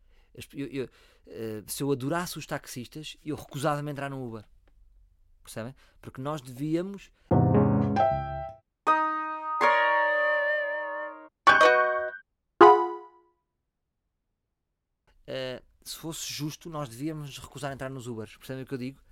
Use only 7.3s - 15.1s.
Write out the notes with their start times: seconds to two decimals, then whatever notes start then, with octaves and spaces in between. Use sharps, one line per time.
7.31 E2 G#2 C3
7.54 G#3 C#4
7.96 E5 G5
8.11 C#2
8.87 D#4 D#6
9.61 A#4 C#5 D5 C6
11.47 G3 G#3 C#6 F#6 G6
11.61 F#4 B4 D#5
12.61 F4 G#4 F#5 B5